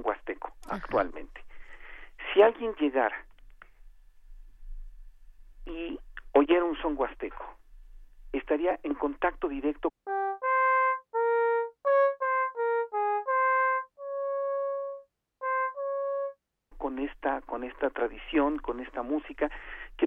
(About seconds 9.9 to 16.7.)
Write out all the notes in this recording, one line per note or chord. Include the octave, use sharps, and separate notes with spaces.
G4
C5
A#4
C#5
C5
A#4
G#4
C5
C#5
C5
C#5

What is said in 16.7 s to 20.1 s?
con esta con esta tradición con esta música que